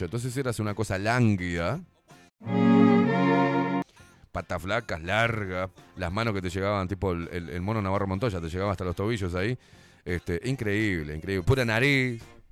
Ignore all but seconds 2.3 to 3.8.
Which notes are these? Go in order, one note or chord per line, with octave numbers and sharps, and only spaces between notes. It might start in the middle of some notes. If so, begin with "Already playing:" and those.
A#2 F#3 A#3 C#4 G#4
C#3 F#3 C#4 F4 A#4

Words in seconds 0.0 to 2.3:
Entonces eras una cosa lánguida.